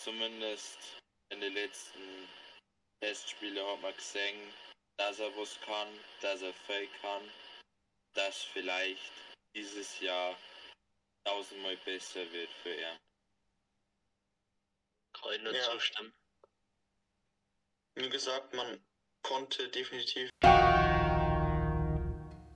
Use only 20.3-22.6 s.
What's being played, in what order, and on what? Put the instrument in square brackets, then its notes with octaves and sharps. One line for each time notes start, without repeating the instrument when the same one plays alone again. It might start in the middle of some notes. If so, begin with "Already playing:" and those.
[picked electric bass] D1 A#1 F3 [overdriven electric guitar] D#3 [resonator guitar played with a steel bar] F#4 [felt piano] F5 G5 C#6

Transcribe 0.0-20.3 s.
zumindest in den letzten Testspielen hat man gesehen, dass er was kann, dass er viel kann, dass vielleicht dieses Jahr tausendmal besser wird für ihn. Kann ich nur ja. zustimmen. Wie gesagt, man konnte definitiv